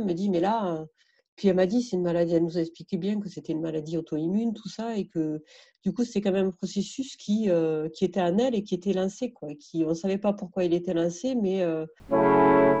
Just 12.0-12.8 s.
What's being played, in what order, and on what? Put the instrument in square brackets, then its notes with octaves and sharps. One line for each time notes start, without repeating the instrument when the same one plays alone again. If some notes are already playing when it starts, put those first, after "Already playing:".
[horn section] C#3 F#3 A3 C#4 E4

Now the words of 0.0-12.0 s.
Elle me dit, mais là, puis elle m'a dit, c'est une maladie, elle nous a expliqué bien que c'était une maladie auto-immune, tout ça, et que du coup, c'était quand même un processus qui, qui était en elle et qui était lancé. Quoi, qui, on ne savait pas pourquoi il était lancé, mais